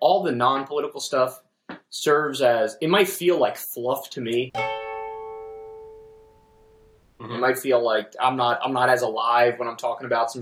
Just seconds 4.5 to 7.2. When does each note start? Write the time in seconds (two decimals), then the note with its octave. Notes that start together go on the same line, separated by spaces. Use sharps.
4.55 A4 C#5 G5